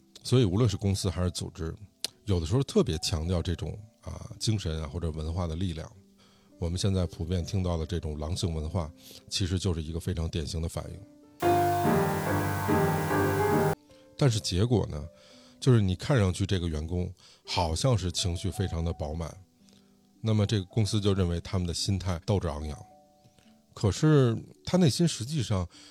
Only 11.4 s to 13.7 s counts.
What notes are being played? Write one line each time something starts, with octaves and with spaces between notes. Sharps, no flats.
G1 F4
F2 D#3 G3
G1
F2 D#3 G3
G1 G4
G#4
D#3 G3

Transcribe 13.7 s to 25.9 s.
但是结果呢，就是你看上去这个员工好像是情绪非常的饱满。那么这个公司就认为他们的心态斗志昂扬，可是他内心实际上